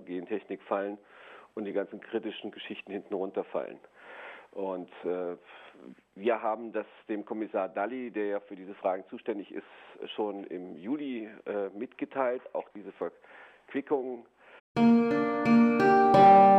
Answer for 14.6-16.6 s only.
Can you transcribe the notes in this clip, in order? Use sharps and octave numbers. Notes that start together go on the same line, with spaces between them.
A#3
D4
A#3
G4
G3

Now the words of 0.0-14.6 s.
Gentechnik fallen und die ganzen kritischen Geschichten hinten runterfallen. Und äh, wir haben das dem Kommissar Dalli, der ja für diese Fragen zuständig ist, schon im Juli äh, mitgeteilt, auch diese Verquickung